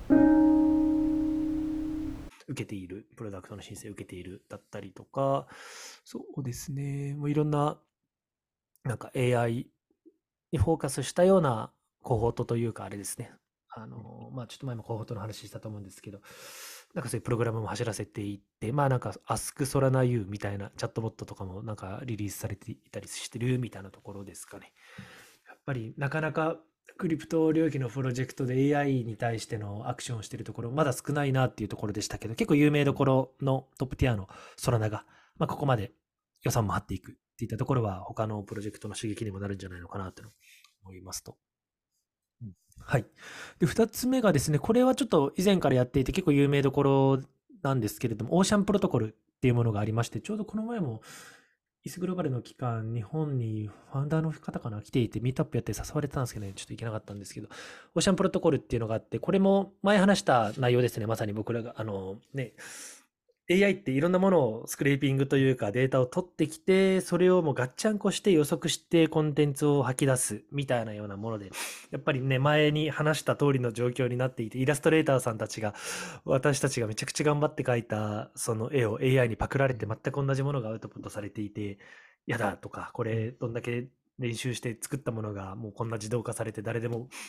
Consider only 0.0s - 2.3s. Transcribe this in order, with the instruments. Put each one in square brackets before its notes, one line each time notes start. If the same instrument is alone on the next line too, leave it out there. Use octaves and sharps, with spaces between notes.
[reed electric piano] C#4 D#4